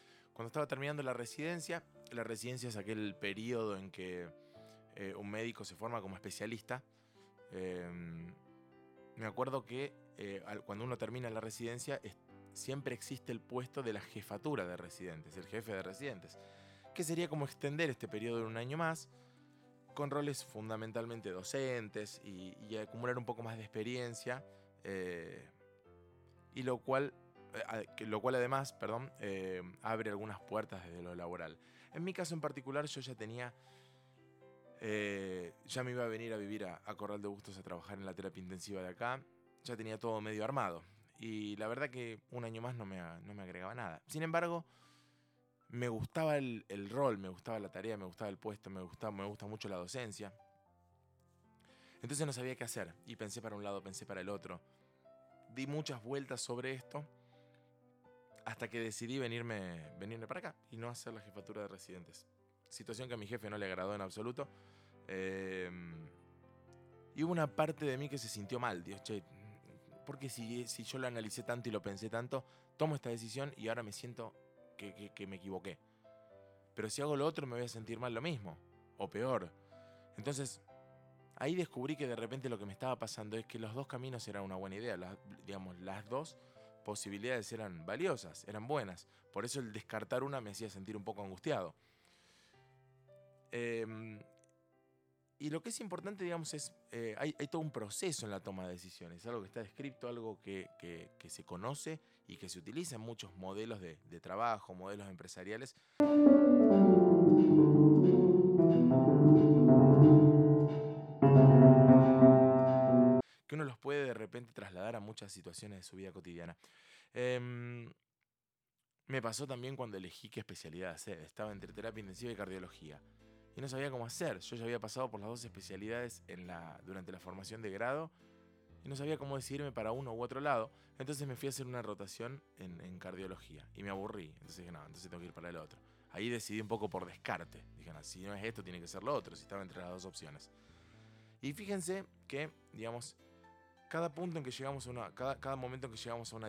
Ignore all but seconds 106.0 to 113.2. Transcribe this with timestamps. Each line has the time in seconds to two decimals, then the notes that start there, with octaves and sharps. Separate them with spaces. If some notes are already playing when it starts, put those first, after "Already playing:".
Already playing: D4
106.26 C#4
106.43 B3
106.59 A3
106.70 G3
106.81 F#3
106.92 F3
107.08 E3
107.26 D#3
107.51 D#3
107.58 D3
107.75 D#3
107.97 F#3
108.03 F3
108.13 F#3
108.24 F3
108.58 E3
108.75 B2
108.90 C3
109.07 D3
109.24 D#3
109.35 D3
109.57 B2
109.68 C3
109.79 C#3
109.90 D3
110.01 D#3
111.22 C#3
111.35 C3
111.49 B2
111.62 C3
111.88 C3
112.21 C3
112.88 B2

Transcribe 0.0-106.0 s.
Cuando estaba terminando la residencia, la residencia es aquel periodo en que eh, un médico se forma como especialista. Eh, me acuerdo que eh, cuando uno termina la residencia, es- siempre existe el puesto de la jefatura de residentes, el jefe de residentes, que sería como extender este periodo en un año más, con roles fundamentalmente docentes y, acumular un poco más de experiencia, eh, y lo cual, eh, lo cual además, perdón, eh, abre algunas puertas desde lo laboral. En mi caso en particular, yo ya tenía ya me iba a venir a vivir a, a Corral de Bustos a trabajar en la terapia intensiva de acá. Ya tenía todo medio armado. Y la verdad que un año más no me, no me agregaba nada. Sin embargo, me gustaba el, el rol, me gustaba la tarea, me gustaba el puesto, me, gustaba, me gusta mucho la docencia. Entonces no sabía qué hacer. Y pensé para un lado, pensé para el otro. Di muchas vueltas sobre esto. Hasta que decidí venirme, venirme para acá y no hacer la jefatura de residentes. Situación que a mi jefe no le agradó en absoluto. Eh, y hubo una parte de mí que se sintió mal. Dios, che, porque si, si yo lo analicé tanto y lo pensé tanto, tomo esta decisión y ahora me siento que, que- me equivoqué. Pero si hago lo otro me voy a sentir mal lo mismo. O peor. Entonces, ahí descubrí que de repente lo que me estaba pasando es que los dos caminos eran una buena idea. digamos, las dos posibilidades eran valiosas, eran buenas. Por eso el descartar una me hacía sentir un poco angustiado. Em, y lo que es importante, digamos, es, eh, hay, todo un proceso en la toma de decisiones, algo que está descrito, algo que, se conoce y que se utiliza en muchos modelos de, trabajo, modelos empresariales,